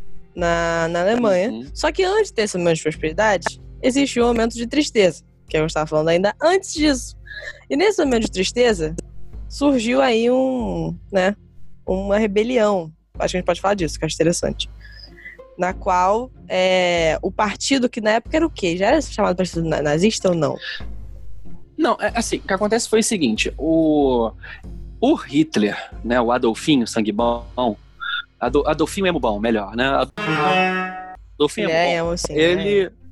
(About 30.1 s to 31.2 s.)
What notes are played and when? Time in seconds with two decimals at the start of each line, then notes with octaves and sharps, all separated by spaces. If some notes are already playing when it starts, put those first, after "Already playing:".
30.17 G#3
30.27 D#3
30.36 D3
30.45 F#3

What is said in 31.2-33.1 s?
Adolfinho Ele é emo bom. emo, assim, né? Ele,